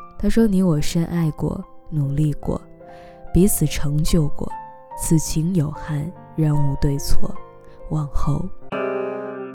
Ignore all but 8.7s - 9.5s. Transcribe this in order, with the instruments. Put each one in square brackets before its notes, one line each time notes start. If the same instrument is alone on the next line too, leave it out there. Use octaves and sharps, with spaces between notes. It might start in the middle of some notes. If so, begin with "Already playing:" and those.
[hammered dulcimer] C3 [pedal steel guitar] G3 [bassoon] G#3 [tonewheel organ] G4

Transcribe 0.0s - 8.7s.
她说：“你我深爱过，努力过，彼此成就过，此情有憾，人无对错。”往后，